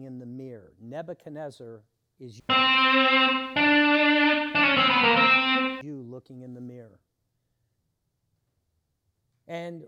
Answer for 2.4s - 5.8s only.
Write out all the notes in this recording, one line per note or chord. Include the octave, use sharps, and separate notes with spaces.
C4
D4
D4
C#4
C4
B3
A#3
C4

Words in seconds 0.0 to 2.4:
in the mirror. Nebuchadnezzar is